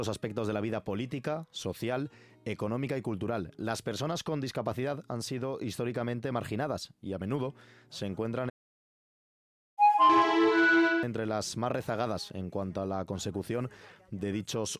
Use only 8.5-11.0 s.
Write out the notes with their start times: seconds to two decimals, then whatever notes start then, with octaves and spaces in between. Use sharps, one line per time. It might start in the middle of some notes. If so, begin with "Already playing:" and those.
9.78 G#5
9.98 D#4 E5 C6
10.09 E4 G#4 F5
10.24 A4
10.52 F#6